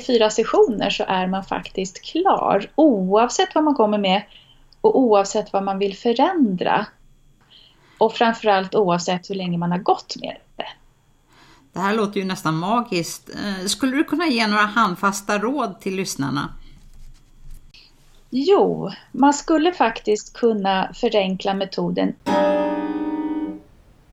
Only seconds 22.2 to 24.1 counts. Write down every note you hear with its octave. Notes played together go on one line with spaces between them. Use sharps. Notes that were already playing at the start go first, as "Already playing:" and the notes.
F#3 G3 B3 D4 D#4 G#4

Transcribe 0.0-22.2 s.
fyra sessioner så är man faktiskt klar oavsett vad man kommer med och oavsett vad man vill förändra. Och framförallt oavsett hur länge man har gått med det. Det här låter ju nästan magiskt. Eh, Skulle du kunna ge några handfasta råd till lyssnarna? Jo, man skulle faktiskt kunna förenkla metoden